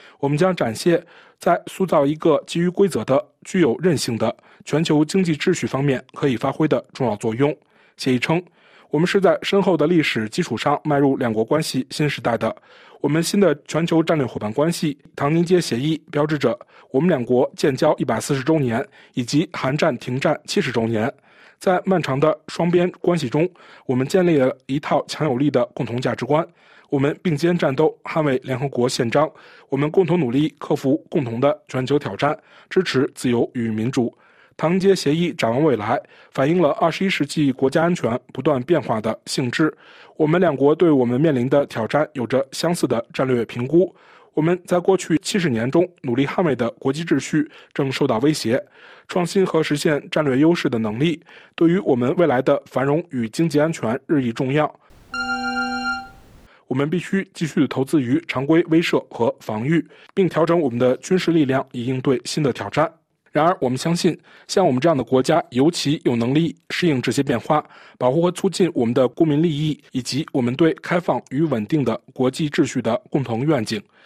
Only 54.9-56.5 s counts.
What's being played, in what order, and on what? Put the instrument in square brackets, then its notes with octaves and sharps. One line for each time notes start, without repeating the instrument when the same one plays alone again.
[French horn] B3 [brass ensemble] G5 [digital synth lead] F6